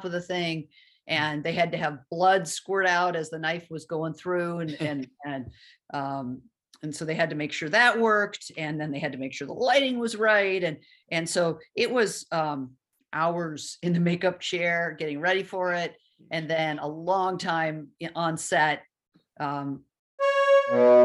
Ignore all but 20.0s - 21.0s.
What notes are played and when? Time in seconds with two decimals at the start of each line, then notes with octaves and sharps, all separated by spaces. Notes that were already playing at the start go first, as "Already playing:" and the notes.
20.21 C#5
20.69 B2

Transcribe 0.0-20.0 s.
of the thing and they had to have blood squirt out as the knife was going through and and and um and so they had to make sure that worked and then they had to make sure the lighting was right and and so it was um hours in the makeup chair getting ready for it and then a long time on set um